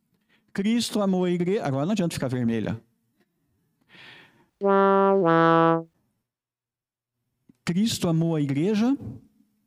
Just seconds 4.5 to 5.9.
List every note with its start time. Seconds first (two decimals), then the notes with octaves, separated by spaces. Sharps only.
4.63 G3
5.22 E3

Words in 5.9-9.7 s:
Cristo amou a igreja